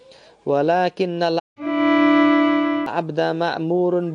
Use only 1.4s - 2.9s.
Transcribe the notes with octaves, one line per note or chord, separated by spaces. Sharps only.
D4 E4